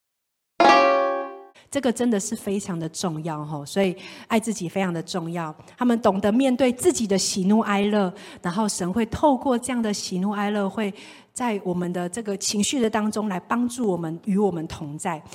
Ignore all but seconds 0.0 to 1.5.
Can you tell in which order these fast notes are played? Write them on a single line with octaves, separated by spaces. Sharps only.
F4 C#4 G4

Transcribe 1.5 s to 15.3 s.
这个真的是非常的重要哈。所以爱自己非常的重要。他们懂得面对自己的喜怒哀乐，然后神会透过这样的喜怒哀乐，会在我们的这个情绪的当中来帮助我们与我们同在。